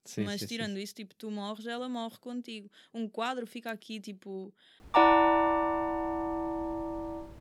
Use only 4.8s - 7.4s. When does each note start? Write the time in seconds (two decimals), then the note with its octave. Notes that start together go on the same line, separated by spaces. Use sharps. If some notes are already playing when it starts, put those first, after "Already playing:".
4.94 E4 D5 F#5 A5 A#5 D6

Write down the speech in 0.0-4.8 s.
Sim, Mas sim, sim, tirando isso, tipo, tu morres, ela morre contigo. Um quadro fica aqui, tipo,